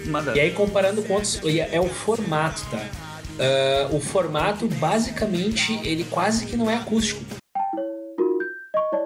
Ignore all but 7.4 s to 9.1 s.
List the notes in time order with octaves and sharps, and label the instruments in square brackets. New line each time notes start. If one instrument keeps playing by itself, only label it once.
[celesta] G5 A5
E4 C#5
D#4 F4 F#4 A#4
G6
D#5 C#6
E4 C#5 D5 A5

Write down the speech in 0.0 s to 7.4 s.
Manda. E aí, comparando com outros, e é o formato, tá? Ah, o formato, basicamente, ele quase que não é acústico.